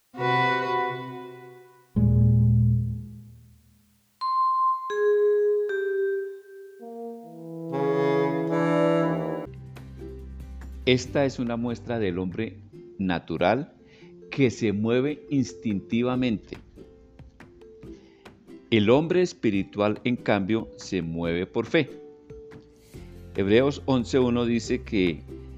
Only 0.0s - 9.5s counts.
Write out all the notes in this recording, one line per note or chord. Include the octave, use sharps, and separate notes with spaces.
C3 F#4 B4
D#2 A#2 G#3
C6
G#4
G4
A#3
E3
C#3
E3 D4
D#2